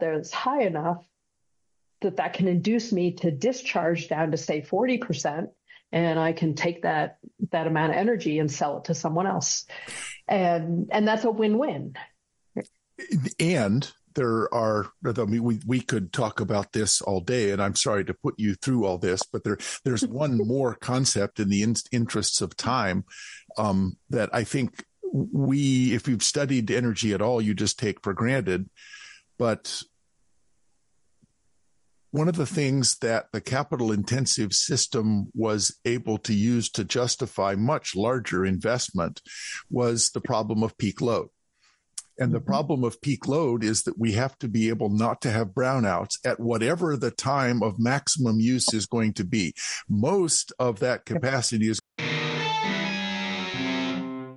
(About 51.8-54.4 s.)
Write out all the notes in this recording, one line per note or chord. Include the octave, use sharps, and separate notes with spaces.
B2 D3 D#3
A4 A5
E3 G3 B3
F#3 G#5
C3